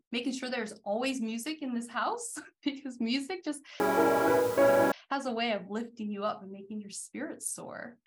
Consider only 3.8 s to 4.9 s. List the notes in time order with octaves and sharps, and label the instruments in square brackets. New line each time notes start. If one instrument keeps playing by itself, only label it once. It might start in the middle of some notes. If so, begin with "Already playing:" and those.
Already playing: [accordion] B2 G3 C#4 E4 [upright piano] G#4
[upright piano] A#4
B4
[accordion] B2 G3 C#4 E4 [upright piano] C#5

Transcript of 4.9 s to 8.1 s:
has a way of lifting you up and making your spirit soar.